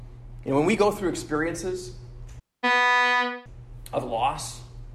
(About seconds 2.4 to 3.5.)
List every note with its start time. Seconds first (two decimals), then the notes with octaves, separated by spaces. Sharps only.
2.64 B3